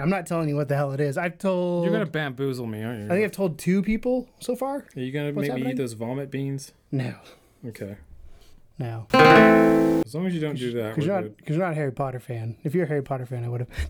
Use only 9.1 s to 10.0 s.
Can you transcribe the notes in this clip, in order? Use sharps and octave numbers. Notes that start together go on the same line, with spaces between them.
C4
D#3
C4
E3
A3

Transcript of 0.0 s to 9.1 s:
I'm not telling you what the hell it is. I've told. You're going to bamboozle me, aren't you? I think I've told two people so far. Are you gonna What's make me happening? eat those vomit beans? No, Okay. No.